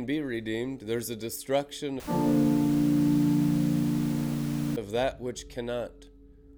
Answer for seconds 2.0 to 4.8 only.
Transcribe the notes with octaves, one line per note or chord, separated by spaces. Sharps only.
D3 F3 A#3 D4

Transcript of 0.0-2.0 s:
be redeemed, there's a destruction